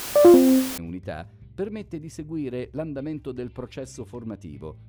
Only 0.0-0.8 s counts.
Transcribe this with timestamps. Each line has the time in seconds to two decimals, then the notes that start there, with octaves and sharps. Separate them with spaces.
0.16 D5
0.25 F4
0.34 C4